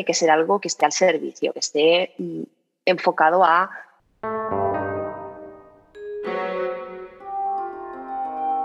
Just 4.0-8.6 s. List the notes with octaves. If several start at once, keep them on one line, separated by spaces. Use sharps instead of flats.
A3
G2
D#4
G#4
F#3 B4 C5
G4
A3
F4
D#4
C4
F#5
D#3
G5
A4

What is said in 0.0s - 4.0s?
que ser algo que esté al servicio, que esté mm, enfocado a,